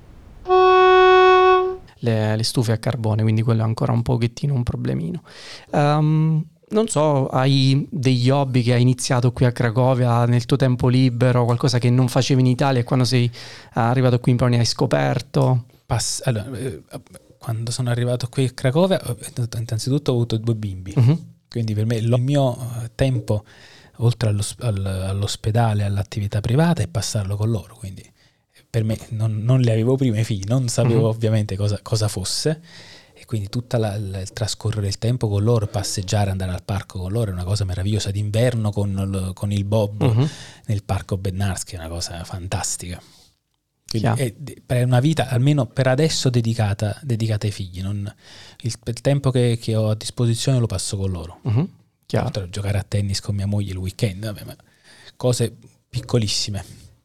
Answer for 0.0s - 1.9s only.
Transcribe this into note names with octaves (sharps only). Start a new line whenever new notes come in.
F#4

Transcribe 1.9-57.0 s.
le, le stufe a carbone, quindi quello è ancora un pochettino un problemino. Ehm, non so, hai degli hobby che hai iniziato qui a Cracovia nel tuo tempo libero, qualcosa che non facevi in Italia e quando sei arrivato qui in Polonia hai scoperto? Pass- allora, eh, quando sono arrivato qui a Cracovia, innanzitutto ho avuto due bimbi, Mhm. quindi per me il mio eh, tempo, oltre allo- al- all'ospedale, all'attività privata, è passarlo con loro. Quindi eh, per me non, non li avevo prima i figli, non sapevo Mhm. ovviamente cosa, cosa fosse. Quindi tutto il trascorrere il tempo con loro, passeggiare, andare al parco con loro è una cosa meravigliosa. D'inverno con il, con il bob Mhm. nel parco Bennarski è una cosa fantastica. È per una vita, almeno per adesso, dedicata, dedicata ai figli. Non- il, il tempo che, che ho a disposizione lo passo con loro. Chiaro. Oltre a giocare a tennis con mia moglie il weekend, vabbè, cose piccolissime.